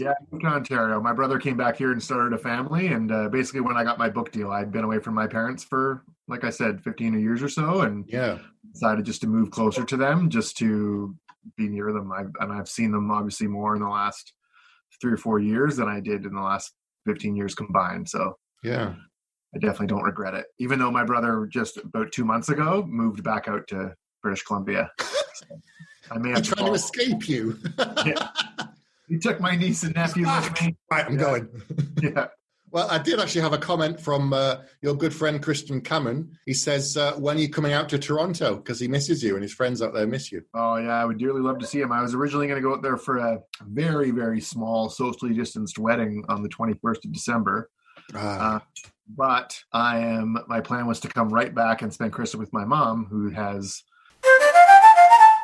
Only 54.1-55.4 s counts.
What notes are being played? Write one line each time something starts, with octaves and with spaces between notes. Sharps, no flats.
C5
D5
F5
G5
A5
F5
A#5
A5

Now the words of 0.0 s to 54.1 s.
Yeah, I moved to Ontario. My brother came back here and started a family. And uh, basically, when I got my book deal, I'd been away from my parents for, like I said, 15 years or so, and yeah, decided just to move closer to them, just to be near them. I've, and I've seen them obviously more in the last three or four years than I did in the last 15 years combined. So yeah, I definitely don't regret it. Even though my brother just about two months ago moved back out to British Columbia. So I may have trying to escape you. yeah. He took my niece and nephew with me. Right, I'm yeah. going. yeah. Well, I did actually have a comment from uh, your good friend Christian Cameron. He says, uh, "When are you coming out to Toronto? Because he misses you, and his friends out there miss you." Oh yeah, I would dearly love to see him. I was originally going to go out there for a very, very small, socially distanced wedding on the 21st of December. Ah. Uh, but I am. My plan was to come right back and spend Christmas with my mom, who has,